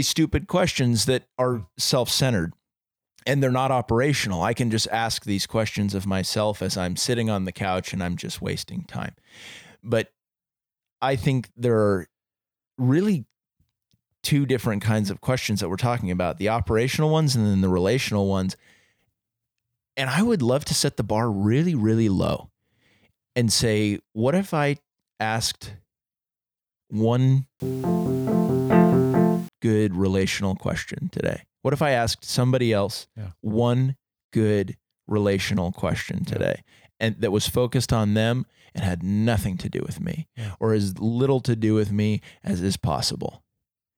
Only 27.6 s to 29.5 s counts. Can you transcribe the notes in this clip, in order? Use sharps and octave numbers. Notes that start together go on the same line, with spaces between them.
C3
F3 A3
C3
F3 A3
C3
F3 A3
C3
F3 A3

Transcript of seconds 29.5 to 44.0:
good relational question today? What if I asked somebody else Yeah. one good relational question today and that was focused on them and had nothing to do with me Yeah. or as little to do with me as is possible?